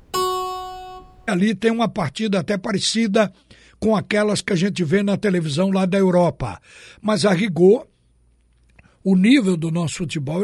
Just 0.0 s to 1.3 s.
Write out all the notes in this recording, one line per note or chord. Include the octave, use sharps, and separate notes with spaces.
F#4